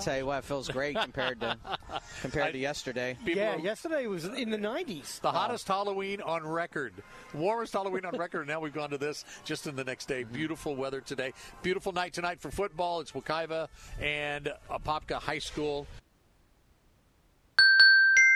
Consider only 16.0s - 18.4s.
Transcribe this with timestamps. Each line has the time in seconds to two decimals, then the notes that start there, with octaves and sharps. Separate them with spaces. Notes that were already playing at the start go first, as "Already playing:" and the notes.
17.59 G6
17.80 G6
18.17 C7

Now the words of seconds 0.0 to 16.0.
tell you what, it feels great compared to compared to yesterday. Yeah, are- yesterday was in the 90s. The hottest Halloween on record. Warmest Halloween on record. And now we've gone to this just in the next day. Beautiful weather today. Beautiful night tonight for football. It's Wekiva and Apopka High School.